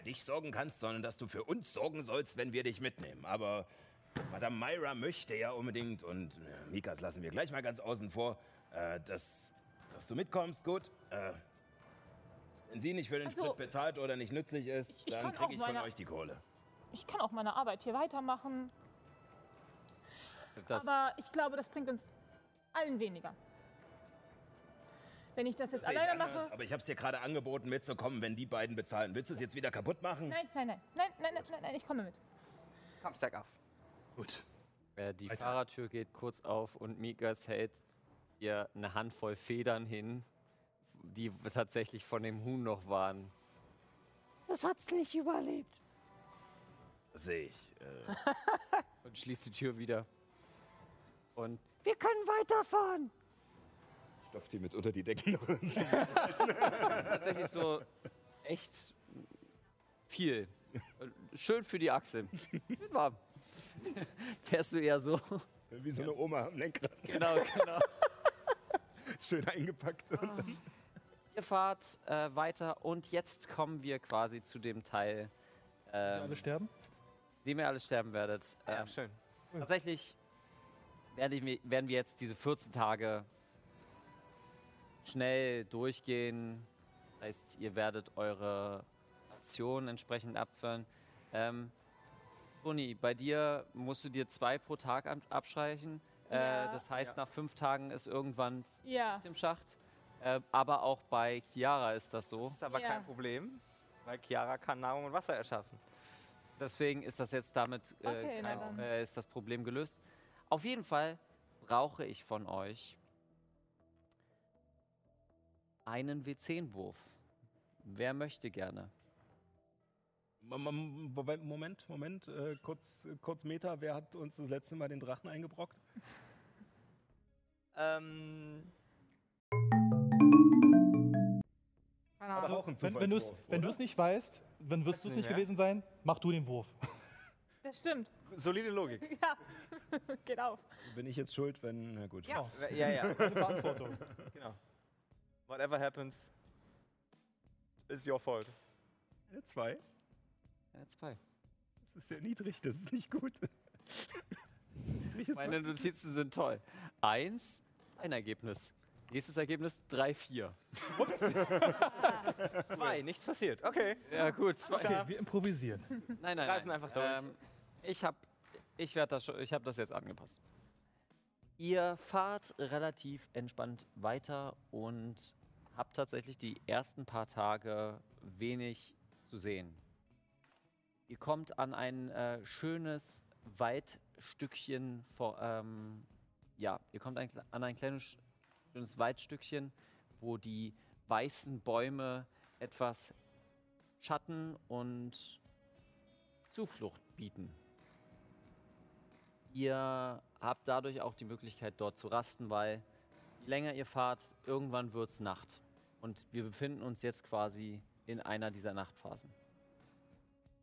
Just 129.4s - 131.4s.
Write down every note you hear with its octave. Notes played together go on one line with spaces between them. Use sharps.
A#2
A3
C#3
A3
D4
D4 D#4
B3
D4
F#3
B2
G3